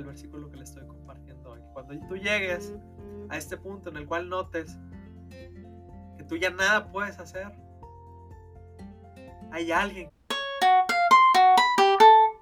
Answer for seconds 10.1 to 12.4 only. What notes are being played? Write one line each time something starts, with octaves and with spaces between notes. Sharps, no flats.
C#5
F#4
F5
C6
F#4
B5
G4
A4